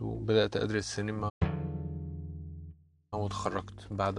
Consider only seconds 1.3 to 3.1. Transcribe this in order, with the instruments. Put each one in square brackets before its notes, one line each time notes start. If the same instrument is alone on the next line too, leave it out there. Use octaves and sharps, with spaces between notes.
[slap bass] E2 D3 F3 F#3